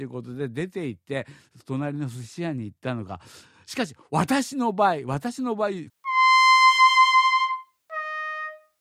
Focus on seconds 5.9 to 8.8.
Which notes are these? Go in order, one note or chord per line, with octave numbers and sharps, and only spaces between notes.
C6
D#5